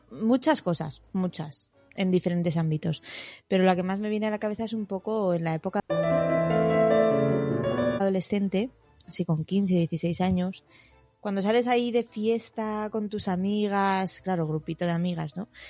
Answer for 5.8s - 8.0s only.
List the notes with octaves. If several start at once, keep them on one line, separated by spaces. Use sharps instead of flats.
E3 D5
E5
C4
D#5
E3 E5
A3 F5
C4 E5
A3 D5
C#3
F#3
A#2
C#5
B3
D5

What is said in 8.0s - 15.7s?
adolescente, así con 15, 16 años, cuando sales ahí de fiesta con tus amigas, claro, grupito de amigas, ¿no?